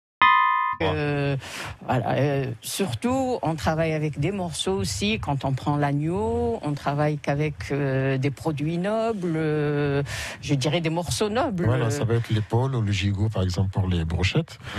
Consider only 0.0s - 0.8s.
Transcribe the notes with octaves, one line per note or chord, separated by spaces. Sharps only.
B5 C6 D#6 A6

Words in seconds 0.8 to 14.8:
euh, voilà, euh, surtout, on travaille avec des morceaux aussi. Quand on prend l'agneau, on travaille qu'avec euh, des produits nobles, euh, je dirais des morceaux nobles. Voilà, ça va être l'épaule ou le gigot, par exemple, pour les brochettes.